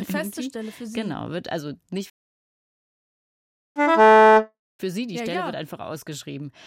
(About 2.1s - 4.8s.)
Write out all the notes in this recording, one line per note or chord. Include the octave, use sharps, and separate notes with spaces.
D4
E4
A3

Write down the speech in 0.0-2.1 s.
eine feste Stelle für sie. Genau, wird also nicht